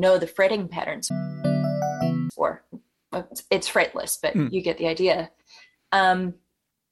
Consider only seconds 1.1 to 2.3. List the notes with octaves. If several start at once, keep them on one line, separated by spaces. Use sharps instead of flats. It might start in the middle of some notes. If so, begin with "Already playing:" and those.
Already playing: D3 F#3 B3 E5
D3 F#3 B3 D5
E5
F#5
C#3 E3 B3 E5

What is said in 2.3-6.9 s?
for. It's fretless, but mm. you get the idea. Um,